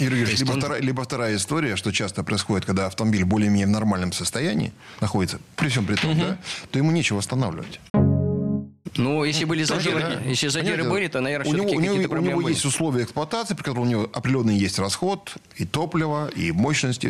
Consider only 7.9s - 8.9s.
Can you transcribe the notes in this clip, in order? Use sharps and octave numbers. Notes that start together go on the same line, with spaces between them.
F#2 C#3 G#3